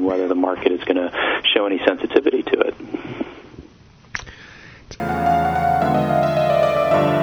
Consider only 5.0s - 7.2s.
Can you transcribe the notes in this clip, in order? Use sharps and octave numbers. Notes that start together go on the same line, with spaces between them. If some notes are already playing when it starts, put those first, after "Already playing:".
Already playing: E2 C#3 F3 A3 F5
F#5
F5
F#5
F#5
F5
D3 F3 G#3 B3 E5
D#5
F5
E5
D#5
D5
D5
E5
G2 D3 F3 E5